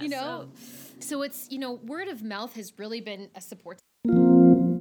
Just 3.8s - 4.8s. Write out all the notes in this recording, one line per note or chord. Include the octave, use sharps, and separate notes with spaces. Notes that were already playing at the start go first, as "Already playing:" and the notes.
F3 A#3 C4 F4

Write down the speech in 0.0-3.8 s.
you know so- so, it's you know word of mouth has really been a support